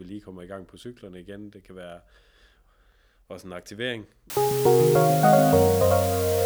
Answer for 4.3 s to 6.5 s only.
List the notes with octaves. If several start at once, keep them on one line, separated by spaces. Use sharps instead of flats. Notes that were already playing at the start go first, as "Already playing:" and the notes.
C3 G#4
C3
C3 F#4 A#4
D#3
D#3 C#5 F5
C4
G#3 D#5 F#5
C#5 F5
C4
F#2 A#4 C#5
C4
F#2 C5 D#5
C#5 F5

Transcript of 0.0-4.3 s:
lige kommer i gang på cyklerne igen. Det kan være også en aktivering,